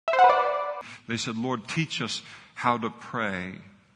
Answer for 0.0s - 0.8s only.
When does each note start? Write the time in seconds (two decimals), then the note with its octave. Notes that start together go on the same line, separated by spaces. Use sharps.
0.08 E5
0.13 C5
0.19 F#5
0.24 B4
0.29 D5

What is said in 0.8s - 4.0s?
they said, Lord, teach us how to pray.